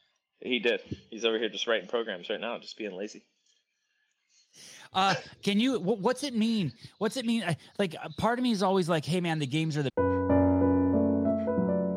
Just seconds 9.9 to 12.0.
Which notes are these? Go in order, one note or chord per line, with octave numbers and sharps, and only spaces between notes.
F#2 B4
F#2 D5
F#2 B4
A3 D5
A3 E5
B4
F#3
D5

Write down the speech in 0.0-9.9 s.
He did. He's over here just writing programs right now, just being lazy. Uh, can you? wh- What's it mean? What's it mean? I, like, uh, part of me is always like, "Hey, man, the games are the